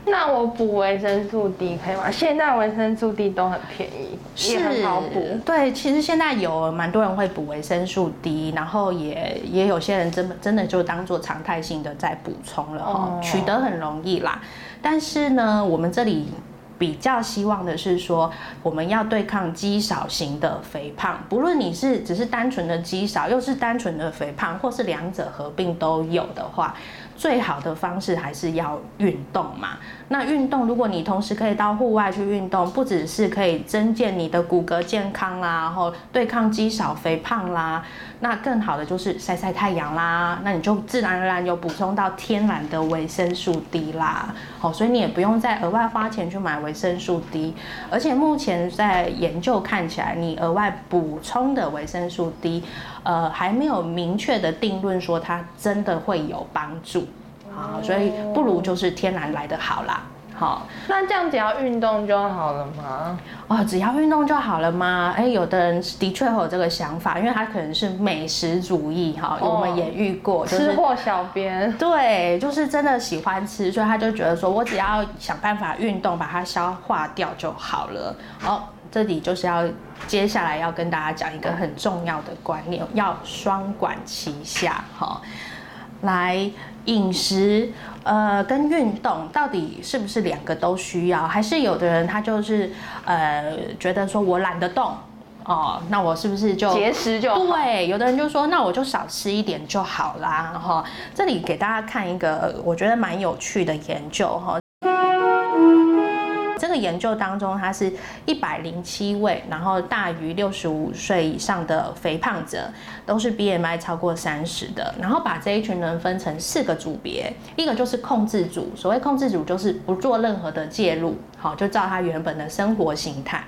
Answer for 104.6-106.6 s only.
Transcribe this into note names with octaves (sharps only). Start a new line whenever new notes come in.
F#4
A#4
E4
G#4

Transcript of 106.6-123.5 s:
这个研究当中，它是一百零七位，然后大于六十五岁以上的肥胖者，都是 BMI 超过三十的，然后把这一群人分成四个组别，一个就是控制组，所谓控制组就是不做任何的介入，好，就照他原本的生活形态。